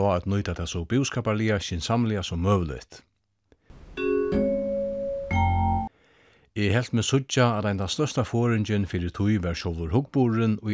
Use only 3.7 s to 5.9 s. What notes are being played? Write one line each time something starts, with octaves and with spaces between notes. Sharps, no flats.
C#4 F#4 G#4
G#3 C4 C#5
F1 A3 G5 A#5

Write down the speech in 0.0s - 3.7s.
og at nøyta det så bioskaparlia kinsamlia som møvlet.